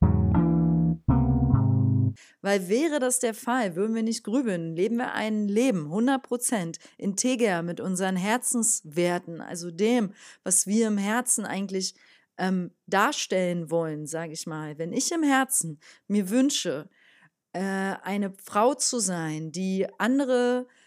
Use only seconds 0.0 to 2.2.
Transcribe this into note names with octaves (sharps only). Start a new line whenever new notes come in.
E2 G#2 C#3 F#3
D2 E3 A#3 D4
C#2 C3 A#3 B3
G#2 C3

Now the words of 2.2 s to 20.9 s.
Weil wäre das der Fall, würden wir nicht grübeln, leben wir ein Leben 100% integer mit unseren Herzenswerten, also dem, was wir im Herzen eigentlich ähm, darstellen wollen, sage ich mal. Wenn ich im Herzen mir wünsche, äh, eine Frau zu sein, die andere